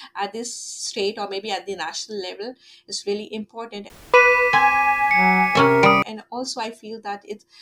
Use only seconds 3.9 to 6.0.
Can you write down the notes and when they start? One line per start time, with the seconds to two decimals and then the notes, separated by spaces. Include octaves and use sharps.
4.14 B4 D6 B6 D#7
4.53 C4 G#5
5.11 F#3 C#7
5.55 C3 C#4 A#4 E5
5.83 G3 D#6 D7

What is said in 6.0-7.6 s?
And also i feel that it